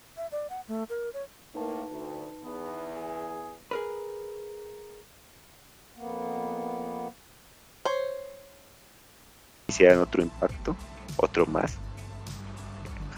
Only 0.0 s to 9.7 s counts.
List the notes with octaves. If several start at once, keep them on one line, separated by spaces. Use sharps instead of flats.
E5
D5
F#5
A3
A#4
C#5
A2 A#3 D#4 B4 A5
D2
E2 B3
G#4
G#4 A#4 B4
F2 A#3 B3
C5 C#5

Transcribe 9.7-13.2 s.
hicieran otro impacto, otro más. O